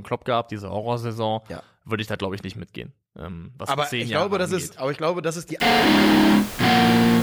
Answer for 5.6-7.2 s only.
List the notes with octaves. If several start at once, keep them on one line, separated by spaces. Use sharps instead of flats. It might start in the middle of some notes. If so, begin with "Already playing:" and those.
A#3 G#4 A4 C5 F5 F#5
G#3 B3 C#4 D#4 F4 G4
A#2 F3 A#3 F#5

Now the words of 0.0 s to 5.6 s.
Klopp gab, diese Horrorsaison, Ja. würde ich da, glaube ich, nicht mitgehen. Ähm, was Aber zehn ich Jahre glaube, das ist, aber ich glaube, das ist die